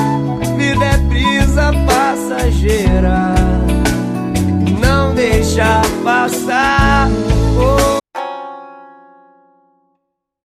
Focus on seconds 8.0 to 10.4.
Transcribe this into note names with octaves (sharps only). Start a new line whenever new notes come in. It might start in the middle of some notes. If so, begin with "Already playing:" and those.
F3 F#3 C4 C#4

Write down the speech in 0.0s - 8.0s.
vida é brisa passageira não deixar passar.